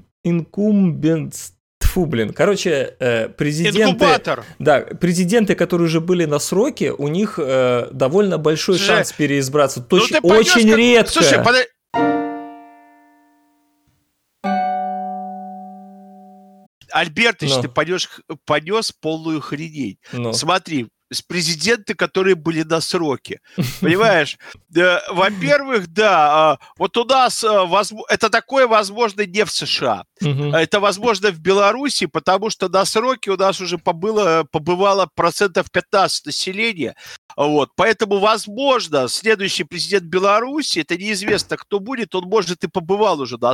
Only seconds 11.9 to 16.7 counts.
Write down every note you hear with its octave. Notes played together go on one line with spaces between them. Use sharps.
D4 A#4 F5 A#5
G3 F#5